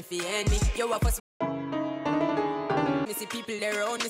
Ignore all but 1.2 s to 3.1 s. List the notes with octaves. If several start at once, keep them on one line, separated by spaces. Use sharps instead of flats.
F#2 C#3 E3 E4
D#4
D#2 D3 D4
D#4
E4
D4
G#4
D#2 C#3 E3 G4
D4
C#4